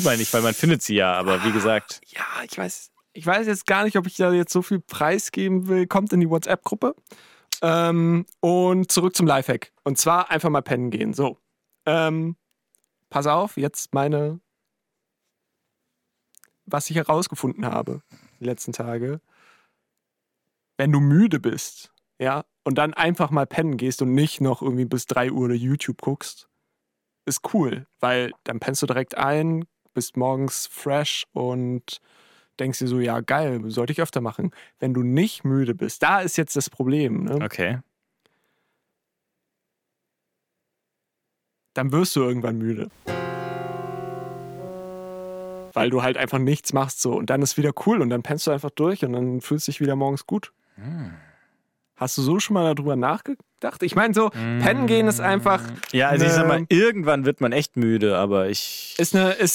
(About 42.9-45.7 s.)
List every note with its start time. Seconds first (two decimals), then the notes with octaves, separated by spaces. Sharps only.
43.07 C3 F3 F#4 G#4
44.59 F#3